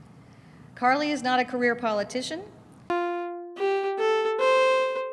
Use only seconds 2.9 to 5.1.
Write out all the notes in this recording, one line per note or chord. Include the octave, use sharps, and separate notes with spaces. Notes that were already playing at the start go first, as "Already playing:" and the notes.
Already playing: F4
G4
A4
C5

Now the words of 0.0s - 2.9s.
Carly is not a career politician,